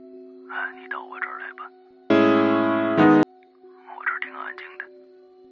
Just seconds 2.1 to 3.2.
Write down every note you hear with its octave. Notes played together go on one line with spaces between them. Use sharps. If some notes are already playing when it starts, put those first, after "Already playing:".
Already playing: A2 G#3 C#4 E4 G#4
D#3 G#3 B3 D#4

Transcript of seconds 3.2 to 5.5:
我这儿挺安静的。